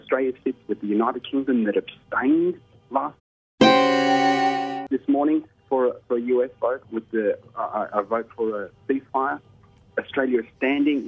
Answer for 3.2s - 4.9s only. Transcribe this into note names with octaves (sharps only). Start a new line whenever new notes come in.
C#3 F#4 G4 C5 G5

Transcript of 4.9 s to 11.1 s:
this morning for, for a US vote with the uh, a vote for a ceasefire. Australia is standing